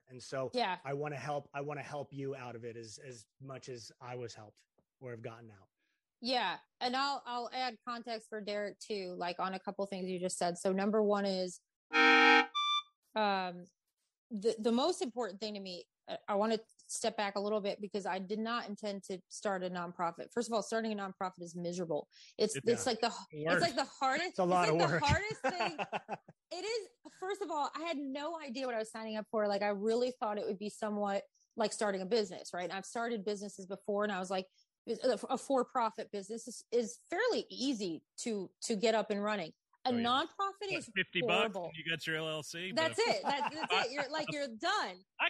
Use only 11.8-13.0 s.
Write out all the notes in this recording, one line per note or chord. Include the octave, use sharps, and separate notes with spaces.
C4 D#4 A#4 G#5
D6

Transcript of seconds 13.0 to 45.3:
um, the, the most important thing to me I want to step back a little bit because I did not intend to start a nonprofit. First of all, starting a nonprofit is miserable. It's it's, it's like the it's like the hardest. It's a lot it's like of work. The hardest thing. it is. First of all, I had no idea what I was signing up for. Like I really thought it would be somewhat like starting a business, right? And I've started businesses before, and I was like, a for-profit business is, is fairly easy to to get up and running a oh, yeah. nonprofit is 50 horrible. bucks you got your llc that's it that's, that's it you're like you're done i